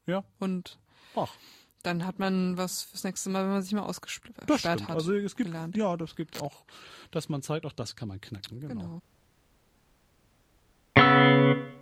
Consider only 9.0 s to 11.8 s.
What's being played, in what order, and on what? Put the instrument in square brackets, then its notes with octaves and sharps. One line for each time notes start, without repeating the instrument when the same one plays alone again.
[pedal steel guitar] C#3 B3 E6